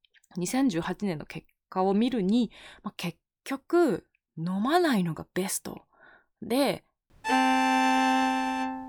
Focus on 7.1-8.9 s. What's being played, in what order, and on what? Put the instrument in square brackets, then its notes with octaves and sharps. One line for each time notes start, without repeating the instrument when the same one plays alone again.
[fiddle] C4 A5